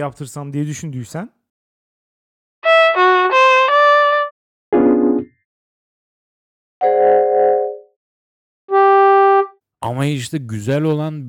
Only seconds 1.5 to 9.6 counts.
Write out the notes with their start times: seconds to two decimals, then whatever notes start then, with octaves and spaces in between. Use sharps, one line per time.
2.65 E5
2.97 F#4
3.32 C5
3.71 D5
4.73 B3 C#4 D4 F4 G#4
6.81 G#4 C5 D5 F#5
8.71 G4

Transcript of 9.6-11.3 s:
Ama işte güzel olan